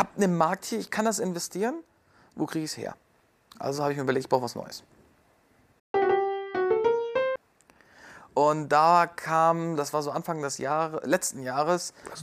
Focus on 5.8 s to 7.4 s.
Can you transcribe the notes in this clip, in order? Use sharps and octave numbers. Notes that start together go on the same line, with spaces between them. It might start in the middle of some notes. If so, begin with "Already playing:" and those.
G4
F#4
G4
F#4
A4
A#4
C5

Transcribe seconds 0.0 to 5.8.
habe einen Markt hier, ich kann das investieren. Wo kriege ich es her? Also habe ich mir überlegt, ich brauche was Neues.